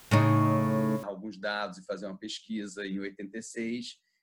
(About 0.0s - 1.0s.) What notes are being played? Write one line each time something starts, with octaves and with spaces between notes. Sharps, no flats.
A2 C#3 D#4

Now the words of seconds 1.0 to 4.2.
alguns dados e fazer uma pesquisa em 86